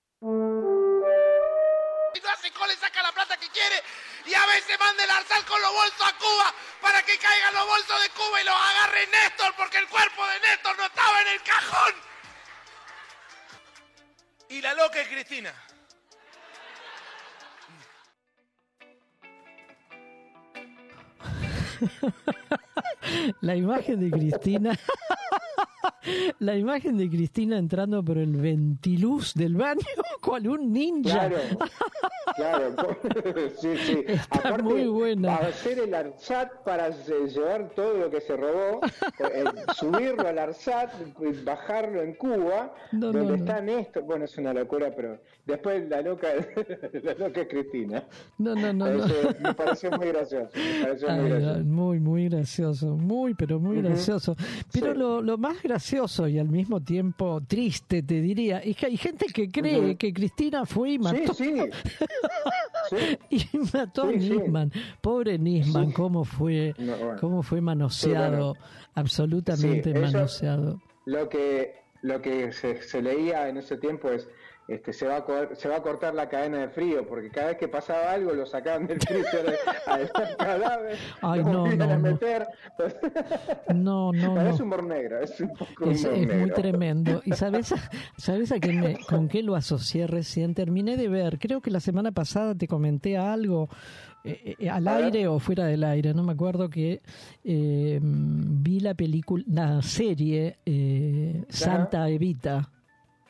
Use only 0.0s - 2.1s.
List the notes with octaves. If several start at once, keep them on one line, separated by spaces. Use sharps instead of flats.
A3
G4
D5
D#5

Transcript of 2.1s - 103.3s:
y no hace cola y saca la plata que quiere y a veces manda el ARSAT con los bolsos a Cuba para que caigan los bolsos de Cuba y los agarre Néstor porque el cuerpo de Néstor no estaba en el cajón. Y la loca es Cristina. La imagen de Cristina. La imagen de Cristina entrando por el ventiluz del baño, cual un ninja. Claro, claro, sí, sí. Está muy buena. Hacer el ARSAT, para lle- llevar todo lo que se robó, eh, subirlo al ARSAT, bajarlo en Cuba, No, donde no, no. está Néstor. Bueno, es una locura, pero después la loca, la loca es Cristina. No, no, no. no. Parece- Me pareció muy gracioso. Me pareció muy gracioso. muy, muy gracioso, muy, pero muy gracioso. Pero Sí. lo, lo más gracioso y al mismo tiempo triste, te diría, es que hay gente que cree que Cristina fue y mató. Sí, sí. y mató a. Nisman. Pobre Nisman, cómo fue, No, bueno. cómo fue manoseado, absolutamente manoseado. Lo que, lo que se, se leía en ese tiempo es este, se, va a, se va a cortar la cadena de frío, porque cada vez que pasaba algo lo sacaban del freezer al cadáver, Ay, lo no, no, a meter. No, es humor negro, es un poco Es, humor es muy tremendo. ¿Y sabes, sabes a qué me- con qué lo asocié recién? Terminé de ver, creo que la semana pasada te comenté algo eh, eh, al aire o fuera del aire, no me acuerdo que eh, vi la película, la serie eh, Santa Evita.